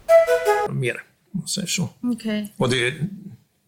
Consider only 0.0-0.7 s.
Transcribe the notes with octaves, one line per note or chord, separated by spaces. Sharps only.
E5
B4
G#4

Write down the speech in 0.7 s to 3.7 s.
och mer. Om säger så. Okej. Och det,